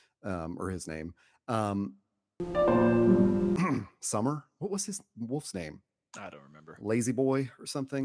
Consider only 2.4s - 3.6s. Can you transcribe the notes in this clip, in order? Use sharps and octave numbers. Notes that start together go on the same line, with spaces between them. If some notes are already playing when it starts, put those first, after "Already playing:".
Already playing: F3
D5
A#2 F3 C5
G2 F3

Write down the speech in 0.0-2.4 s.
um, or his name. Um,